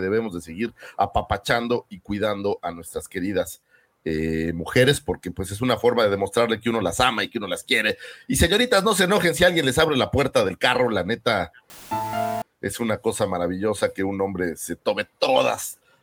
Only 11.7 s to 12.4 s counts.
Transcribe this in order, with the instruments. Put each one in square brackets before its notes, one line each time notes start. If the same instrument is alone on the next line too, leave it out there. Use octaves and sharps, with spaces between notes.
[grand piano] A2 A5
A3 F5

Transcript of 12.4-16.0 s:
es una cosa maravillosa que un hombre se tome todas,